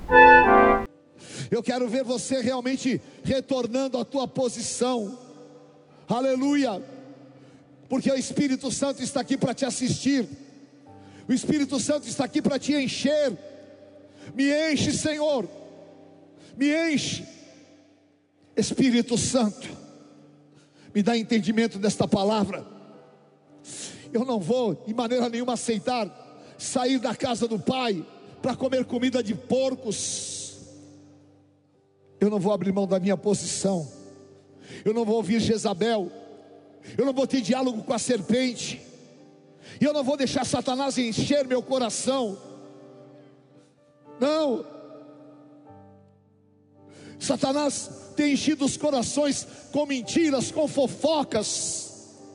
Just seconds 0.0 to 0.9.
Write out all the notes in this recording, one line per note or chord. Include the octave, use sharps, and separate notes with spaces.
F2 B4 A5
A3 B3 C#4 E4 F4 G4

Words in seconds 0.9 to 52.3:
Eu quero ver você realmente retornando à tua posição. Aleluia. Porque o Espírito Santo está aqui para te assistir. O Espírito Santo está aqui para te encher. Me enche, Senhor. Me enche. Espírito Santo, me dá entendimento desta palavra. Eu não vou de maneira nenhuma aceitar sair da casa do pai para comer comida de porcos. Eu não vou abrir mão da minha posição. Eu não vou ouvir Jezabel. Eu não vou ter diálogo com a serpente. E eu não vou deixar Satanás encher meu coração. Não. Satanás tem enchido os corações com mentiras, com fofocas,